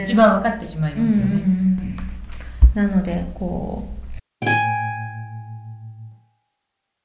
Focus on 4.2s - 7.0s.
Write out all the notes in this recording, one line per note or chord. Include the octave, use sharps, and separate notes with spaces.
A2 G5 G#5